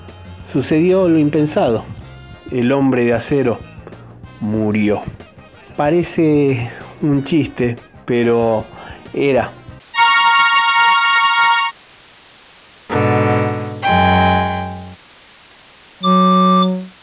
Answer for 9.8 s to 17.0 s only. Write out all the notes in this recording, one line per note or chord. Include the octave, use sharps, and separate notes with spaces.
A#5 C#6 F6
G#2 B2 D3
F#2 G#3 G5
F#3 D6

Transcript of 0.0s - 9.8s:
Sucedió lo impensado. El hombre de acero murió. Parece un chiste, pero era